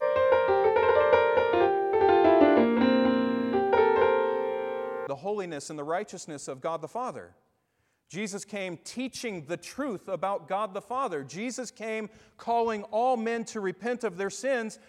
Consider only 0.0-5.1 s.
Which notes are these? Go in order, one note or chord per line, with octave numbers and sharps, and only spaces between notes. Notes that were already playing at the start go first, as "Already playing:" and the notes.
Already playing: A#4 C5 D5
C5
A#4
G4
A4
A#4
C5
A#4
D5
C5
A#4
A#4
F4
G4
A4
G4
F4
E4
D4
A#3
A#3
C4
C4
G4
A#4
A4
C5
A#4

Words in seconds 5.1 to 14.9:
the holiness and the righteousness of God the Father. Jesus came teaching the truth about God the Father. Jesus came calling all men to repent of their sins